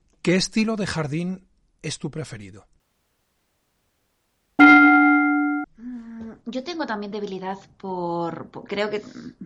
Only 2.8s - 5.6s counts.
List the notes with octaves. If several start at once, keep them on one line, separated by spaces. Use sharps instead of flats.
D4 F#5 F6 C7